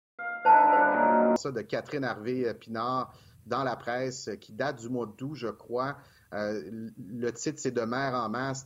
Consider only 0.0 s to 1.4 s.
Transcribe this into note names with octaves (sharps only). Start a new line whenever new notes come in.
F5
D3 D#4 E4 C5 A5
C#3 G3 C5
F#2 A#2 D#3